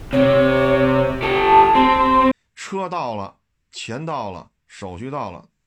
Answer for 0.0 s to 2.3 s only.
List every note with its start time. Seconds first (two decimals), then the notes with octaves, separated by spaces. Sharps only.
0.13 C3 C4 C#5
1.23 G4 A4 A5
1.75 C4 C6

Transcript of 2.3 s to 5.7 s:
车到了，钱到了，手续到了，